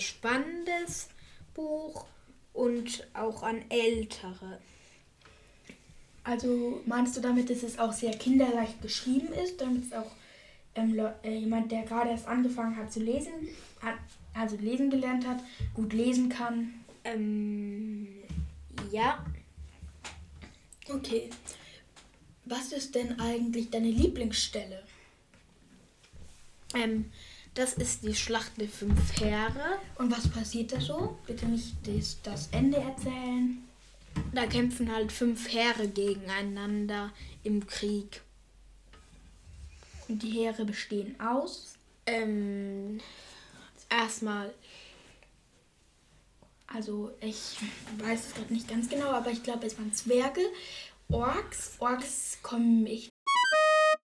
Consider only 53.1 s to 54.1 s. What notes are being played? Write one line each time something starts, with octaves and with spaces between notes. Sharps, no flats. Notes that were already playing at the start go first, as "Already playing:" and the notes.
C#6
B5
G6
D#5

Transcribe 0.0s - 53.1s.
spannendes Buch und auch an Ältere. Also meinst du damit, dass es auch sehr kinderleicht geschrieben ist, damit es auch ähm, äh, jemand, der gerade erst angefangen hat zu lesen, hat, also lesen gelernt hat, gut lesen kann? Ähm, ja. Okay. Was ist denn eigentlich deine Lieblingsstelle? Ähm, das ist die Schlacht der fünf Heere. Und was passiert da so? Bitte nicht das, das Ende erzählen. Da kämpfen halt fünf Heere gegeneinander im Krieg. Und die Heere bestehen aus? Ähm, erstmal. Also ich weiß es gerade nicht ganz genau, aber ich glaube, es waren Zwerge, Orks. Orks komme ich